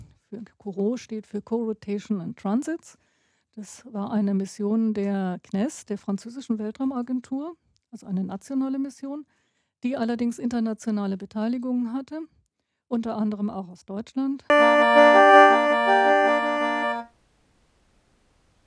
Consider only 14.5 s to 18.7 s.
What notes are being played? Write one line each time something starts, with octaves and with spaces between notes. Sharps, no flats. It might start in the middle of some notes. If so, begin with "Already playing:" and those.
Already playing: D4 D5
A#3
A#3
D4
G4
D4
A#3
A#3
G4
D4
A#3
D4
A#3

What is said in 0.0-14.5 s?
Für COROT steht für Co-Rotation and Transits. Das war eine Mission der CNES, der französischen Weltraumagentur, also eine nationale Mission die allerdings internationale Beteiligungen hatte, unter anderem auch aus Deutschland.